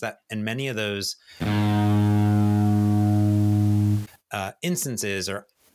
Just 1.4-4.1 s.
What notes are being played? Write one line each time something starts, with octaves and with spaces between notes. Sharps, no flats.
E2 G#2